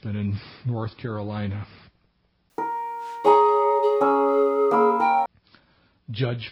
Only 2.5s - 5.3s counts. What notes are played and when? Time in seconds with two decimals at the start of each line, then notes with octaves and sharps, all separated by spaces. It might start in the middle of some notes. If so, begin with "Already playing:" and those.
2.58 A#4
3.25 G#4 C#5 G#5 A#5
3.83 G#4
4.01 C#4 E6
4.71 A#3 B5 E6
5.00 A#4 G5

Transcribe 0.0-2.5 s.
but in North Carolina,